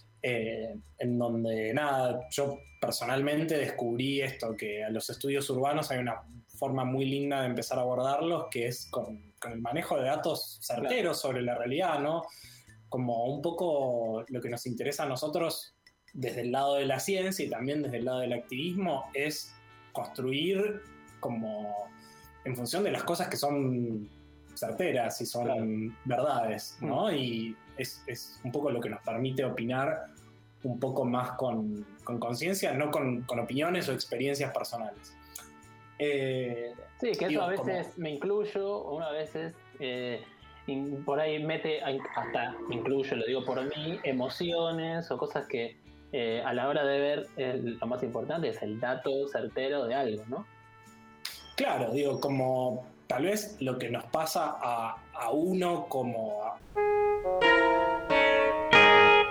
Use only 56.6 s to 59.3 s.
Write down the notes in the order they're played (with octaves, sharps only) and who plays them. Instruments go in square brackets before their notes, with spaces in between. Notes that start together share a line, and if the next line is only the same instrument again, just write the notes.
[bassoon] G#4
F#3
[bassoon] F3 [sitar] E4 A#4
[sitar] A3 C#4 [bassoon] D#4
[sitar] G2 [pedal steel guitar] G#4 A#4